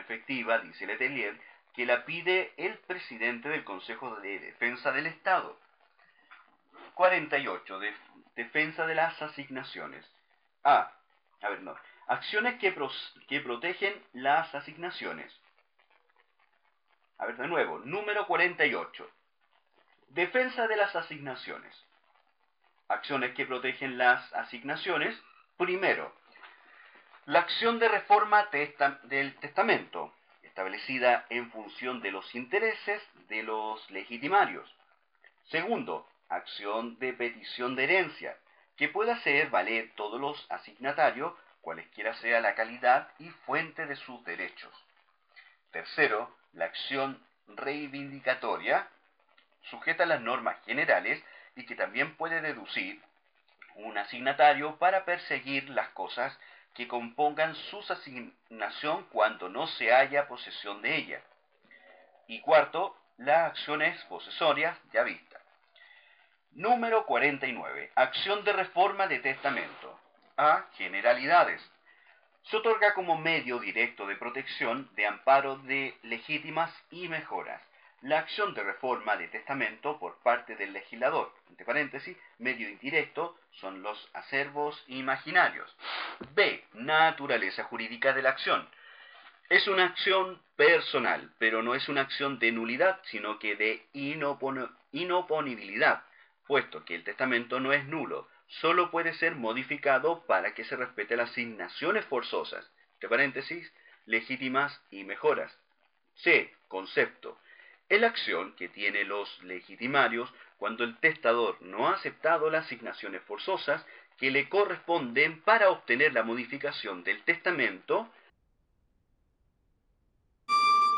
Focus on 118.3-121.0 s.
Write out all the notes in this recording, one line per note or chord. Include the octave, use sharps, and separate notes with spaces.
D6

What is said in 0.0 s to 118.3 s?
efectiva, dice Letelier, que la pide el presidente del Consejo de Defensa del Estado. 48. defensa de las asignaciones. A. A ver, no. Acciones que, que protegen las asignaciones. A ver, de nuevo. Número 48. Defensa de las asignaciones. Acciones que protegen las asignaciones. Primero, la acción de reforma del testamento, establecida en función de los intereses de los legitimarios. Segundo, acción de petición de herencia, que pueda hacer valer todos los asignatarios, cualesquiera sea la calidad y fuente de sus derechos. Tercero, la acción reivindicatoria, sujeta a las normas generales y que también puede deducir un asignatario para perseguir las cosas que compongan su asignación cuando no se haya posesión de ella. Y cuarto, las acciones posesorias ya vistas. Número 49. Acción de reforma de testamento. A. Generalidades. Se otorga como medio directo de protección, de amparo de legítimas y mejoras. La acción de reforma de testamento por parte del legislador, entre paréntesis, medio indirecto, son los acervos imaginarios. B. Naturaleza jurídica de la acción. Es una acción personal, pero no es una acción de nulidad, sino que de inoponibilidad puesto que el testamento no es nulo, solo puede ser modificado para que se respete las asignaciones forzosas, paréntesis, legítimas y mejoras. C. Concepto. Es la acción que tienen los legitimarios cuando el testador no ha aceptado las asignaciones forzosas que le corresponden para obtener la modificación del testamento